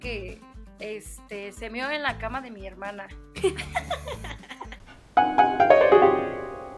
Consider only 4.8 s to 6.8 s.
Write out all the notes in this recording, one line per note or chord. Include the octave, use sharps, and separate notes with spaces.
F#5 G#5
F#5 G#5
F5 G5
C#5 D#5
C5 D5
F#4 G#4
F4 G4